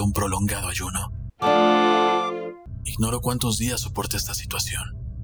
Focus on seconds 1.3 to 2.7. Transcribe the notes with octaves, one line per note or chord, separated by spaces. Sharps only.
F3 A3 D4 F4 A4 F#5 D6